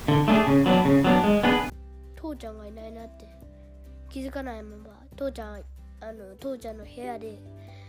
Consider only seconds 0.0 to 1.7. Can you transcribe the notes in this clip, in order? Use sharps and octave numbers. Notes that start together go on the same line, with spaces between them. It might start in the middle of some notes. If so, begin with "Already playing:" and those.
D3
A3 D4 G#4
C#3
F#3 B3 D4
C#3
F#3 B3 D4
G#3
B3 D4 G#4 B4